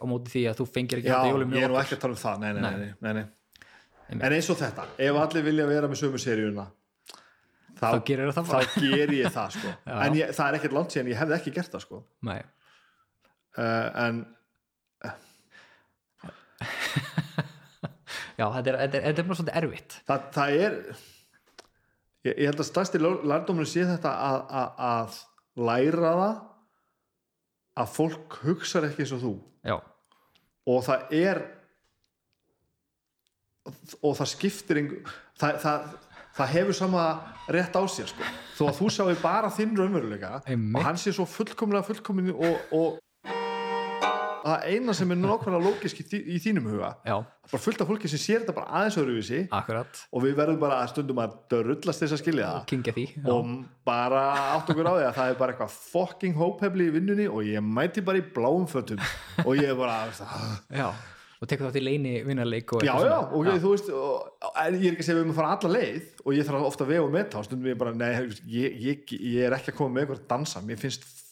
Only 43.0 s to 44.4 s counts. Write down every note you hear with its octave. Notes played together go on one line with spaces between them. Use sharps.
G3 A#4
G#3 G4 F#5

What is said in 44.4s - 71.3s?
það eina sem er nákvæmlega lógisk í, í þínum huga já, bara fullt af fólki sem sér þetta bara aðeins öðruvísi. Akkurat. Og við verðum bara stundum að dörrullast þess að skilja það. Og bara átt okkur á því að það er bara eitthvað fucking hóphefli í vinnunni og ég mæti bara í bláum fötum. Og ég er bara. Já, og tekur þátt í leini vinnarleik og já eitthvað já, svona. og ég, þú veist og, en ég er ekki að segja við erum að fara alla leið og ég þarf ofta að vega og metta og stundum ég bara, nei, ég, ég, ég er ekki að koma með eitthvað að dansa, mér finnst